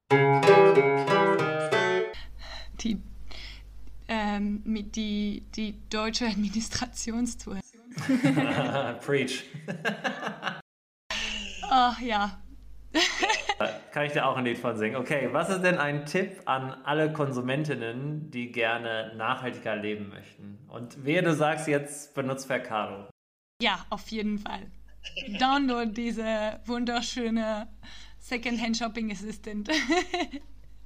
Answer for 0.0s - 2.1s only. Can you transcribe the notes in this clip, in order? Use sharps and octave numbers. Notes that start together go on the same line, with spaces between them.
C#3
E3 G3
C#3
E3 G3
D#3
F#3 A3